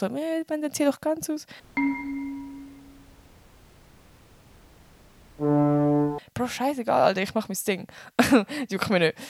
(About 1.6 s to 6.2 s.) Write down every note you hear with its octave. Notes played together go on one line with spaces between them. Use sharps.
C#4
D3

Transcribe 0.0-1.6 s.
So, äh, dann zieh doch ganz aus.